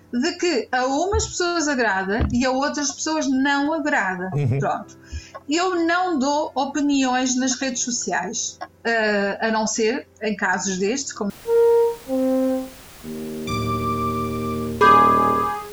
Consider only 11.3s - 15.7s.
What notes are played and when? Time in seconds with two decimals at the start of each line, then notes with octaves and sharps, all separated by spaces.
11.48 A#4
12.09 C4
13.04 D#2
13.47 D1 D6
14.81 D#1 G#4 B5 D6 G6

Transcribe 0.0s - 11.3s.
de que a umas pessoas agrada e a outras pessoas não agrada. Uhum. Pronto. Eu não dou opiniões nas redes sociais, uh, a não ser em casos destes, como